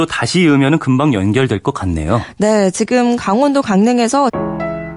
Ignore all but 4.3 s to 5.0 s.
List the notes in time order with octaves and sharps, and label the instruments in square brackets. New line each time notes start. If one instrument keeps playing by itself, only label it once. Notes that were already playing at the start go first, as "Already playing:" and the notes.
[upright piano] C#2 C#3 E3 C#5
E5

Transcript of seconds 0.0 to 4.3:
다시 이으면 금방 연결될 것 같네요. 네, 지금 강원도 강릉에서